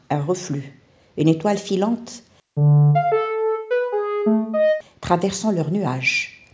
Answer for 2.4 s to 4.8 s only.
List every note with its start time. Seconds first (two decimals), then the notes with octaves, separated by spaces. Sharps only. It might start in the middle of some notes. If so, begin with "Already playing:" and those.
2.57 D3
2.95 F5
3.12 A4
3.71 B4
3.92 G#4
4.26 A3
4.53 D#5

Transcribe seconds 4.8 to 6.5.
traversant leurs nuages